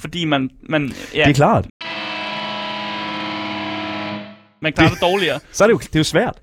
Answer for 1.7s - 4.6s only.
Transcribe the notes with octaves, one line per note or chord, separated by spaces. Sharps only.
G#2 E4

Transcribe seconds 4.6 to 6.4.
man klarer det dårligere. Så er det jo, det er jo svært.